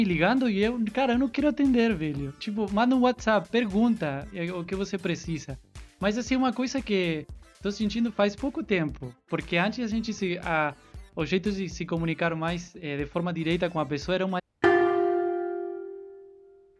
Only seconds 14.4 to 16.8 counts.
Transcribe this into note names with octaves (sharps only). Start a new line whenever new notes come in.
F4 G4